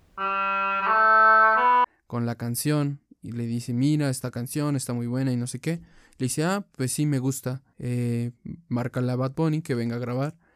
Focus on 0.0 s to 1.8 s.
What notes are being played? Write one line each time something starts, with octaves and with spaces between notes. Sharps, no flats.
G3
G3
A3
B3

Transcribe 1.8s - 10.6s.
con la canción y le dice, mira, esta canción está muy buena y no sé qué. Le dice, ah, pues sí, me gusta. Eh, marca a Bad Bunny que venga a grabar.